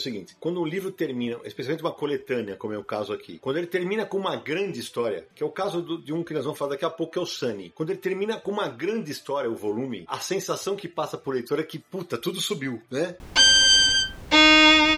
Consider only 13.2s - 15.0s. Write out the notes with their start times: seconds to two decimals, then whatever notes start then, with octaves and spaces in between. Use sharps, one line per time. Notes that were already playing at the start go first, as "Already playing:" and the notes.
13.36 G6
14.32 D#4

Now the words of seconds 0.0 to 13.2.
seguinte, quando o livro termina, especialmente uma coletânea, como é o caso aqui, quando ele termina com uma grande história, que é o caso do- de um que nós vamos falar daqui a pouco, que é o Sunny, quando ele termina com uma grande história, o volume, a sensação que passa por leitor é que, puta, tudo subiu, né?